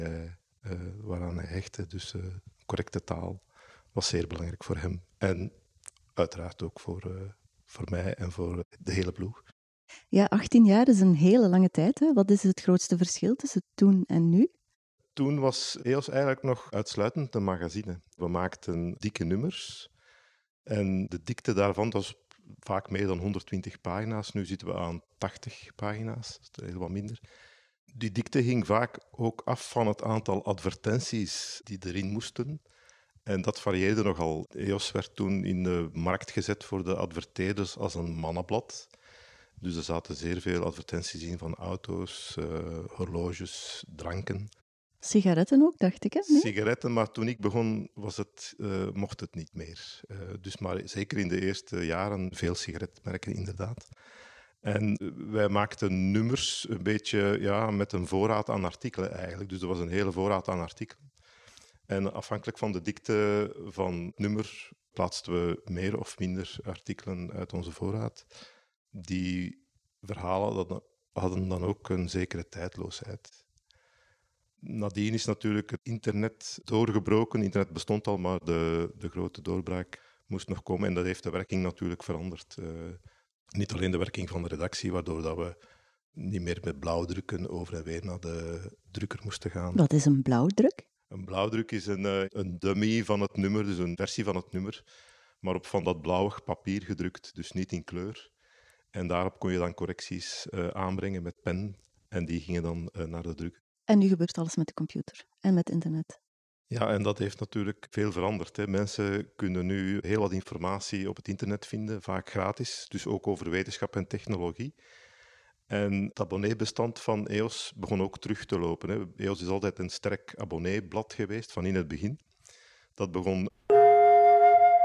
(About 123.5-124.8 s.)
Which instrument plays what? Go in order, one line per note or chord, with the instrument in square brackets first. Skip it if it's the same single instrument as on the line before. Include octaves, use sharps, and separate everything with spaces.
[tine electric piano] G#4 [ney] F5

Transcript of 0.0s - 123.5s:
hij, waaraan hij hechtte. Dus correcte taal was zeer belangrijk voor hem. En uiteraard ook voor, voor mij en voor de hele ploeg. Ja, 18 jaar is een hele lange tijd. Hè? Wat is het grootste verschil tussen toen en nu? Toen was EOS eigenlijk nog uitsluitend een magazine. We maakten dikke nummers. En de dikte daarvan was vaak meer dan 120 pagina's. Nu zitten we aan 80 pagina's, dat is heel wat minder. Die dikte ging vaak ook af van het aantal advertenties die erin moesten. En dat varieerde nogal. EOS werd toen in de markt gezet voor de adverteerders als een mannenblad. Dus er zaten zeer veel advertenties in van auto's, uh, horloges, dranken. Sigaretten ook, dacht ik. Hè? Nee? Sigaretten, maar toen ik begon was het, uh, mocht het niet meer. Uh, dus maar zeker in de eerste jaren veel sigaretmerken, inderdaad. En wij maakten nummers een beetje ja, met een voorraad aan artikelen eigenlijk. Dus er was een hele voorraad aan artikelen. En afhankelijk van de dikte van nummer plaatsten we meer of minder artikelen uit onze voorraad. Die verhalen hadden dan ook een zekere tijdloosheid. Nadien is natuurlijk het internet doorgebroken. Internet bestond al, maar de, de grote doorbraak moest nog komen. En dat heeft de werking natuurlijk veranderd. Uh, niet alleen de werking van de redactie, waardoor dat we niet meer met blauwdrukken over en weer naar de drukker moesten gaan. Wat is een blauwdruk? Een blauwdruk is een, uh, een dummy van het nummer, dus een versie van het nummer, maar op van dat blauwig papier gedrukt, dus niet in kleur. En daarop kon je dan correcties uh, aanbrengen met pen en die gingen dan naar de druk. En nu gebeurt alles met de computer en met internet. Ja, en dat heeft natuurlijk veel veranderd. Hè. Mensen kunnen nu heel wat informatie op het internet vinden, vaak gratis, dus ook over wetenschap en technologie. En het abonneebestand van EOS begon ook terug te lopen. Hè. EOS is altijd een sterk abonneeblad geweest van in het begin. Dat begon